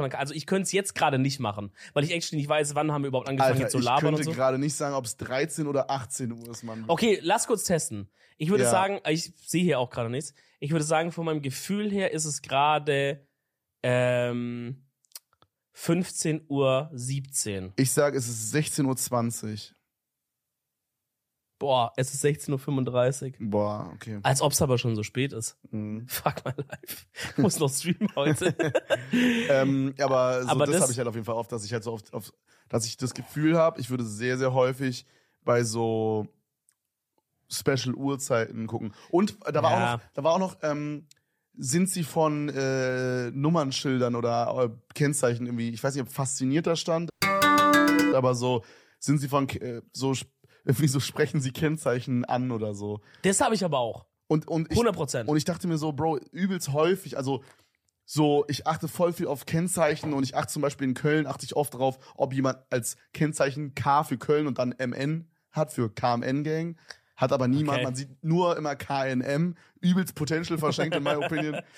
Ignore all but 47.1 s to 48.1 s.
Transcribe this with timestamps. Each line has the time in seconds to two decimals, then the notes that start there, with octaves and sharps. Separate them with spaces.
47.22 G3
47.42 D4
47.58 D4
47.73 E4
47.88 B4
47.99 B4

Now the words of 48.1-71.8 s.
aber so sind sie von äh, so sp- irgendwie so sprechen sie Kennzeichen an oder so. Das habe ich aber auch. Und, und ich, 100 Prozent. und ich dachte mir so, Bro, übelst häufig, also so, ich achte voll viel auf Kennzeichen und ich achte zum Beispiel in Köln, achte ich oft darauf, ob jemand als Kennzeichen K für Köln und dann MN hat für KMN Gang. Hat aber niemand, Okay. man sieht nur immer KNM, übelst Potential verschenkt in my opinion.